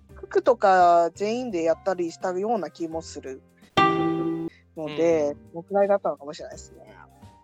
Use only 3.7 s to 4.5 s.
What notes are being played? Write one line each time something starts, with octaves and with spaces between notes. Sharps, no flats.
E3 G4
E3
E3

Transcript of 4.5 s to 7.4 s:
ので、うんらいだったのかもしれないですね。